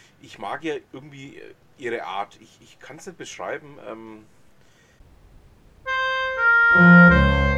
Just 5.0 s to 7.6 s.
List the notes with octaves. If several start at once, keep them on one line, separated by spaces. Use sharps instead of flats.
C5
A#4
F3
C#2 C5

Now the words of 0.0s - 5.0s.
Ich mag ja irgendwie ihre Art. Ich, ich kann es nicht beschreiben. Ähm,